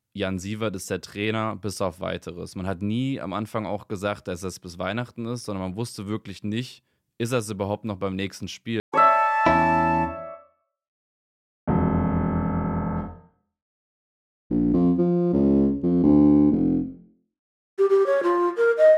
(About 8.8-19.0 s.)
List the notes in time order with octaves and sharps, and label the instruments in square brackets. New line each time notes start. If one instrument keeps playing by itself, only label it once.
[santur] C#5 D5 E5 [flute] A5
[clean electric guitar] E2 C#4 E4
[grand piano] E1 F2
[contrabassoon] A#1
F2
F3
C#2
F2
D2
F1
[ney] G4
G4
C#5
F4
A#4
D#5